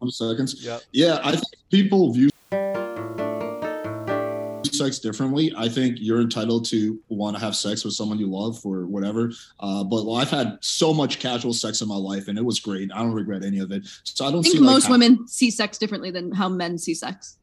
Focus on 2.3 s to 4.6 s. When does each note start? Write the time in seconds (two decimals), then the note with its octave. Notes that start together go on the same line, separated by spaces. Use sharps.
2.52 G3
2.74 A#3 F4
2.96 A2
3.18 A3 D4
3.41 A#3
3.62 D#4 A4
3.84 A2
4.07 A3 D4 G4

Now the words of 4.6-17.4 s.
sex differently. I think you're entitled to want to have sex with someone you love or whatever. Uh, but well, I've had so much casual sex in my life and it was great. I don't regret any of it. So I don't I think see like, most how- women see sex differently than how men see sex.